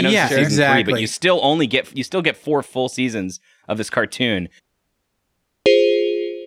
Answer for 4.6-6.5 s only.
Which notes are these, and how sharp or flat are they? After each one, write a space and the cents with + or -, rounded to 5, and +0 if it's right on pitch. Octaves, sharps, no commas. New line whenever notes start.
F4 +0 G#4 -5 C5 +0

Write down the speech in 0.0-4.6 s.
know Yeah, this is season three, but you still only get you still get four full seasons of this cartoon